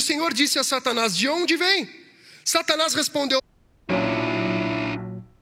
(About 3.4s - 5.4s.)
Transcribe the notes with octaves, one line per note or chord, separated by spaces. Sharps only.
B1 A#2 F#3 C#4 D4 E4 F4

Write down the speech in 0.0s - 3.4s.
Senhor disse a Satanás: De onde vem? Satanás respondeu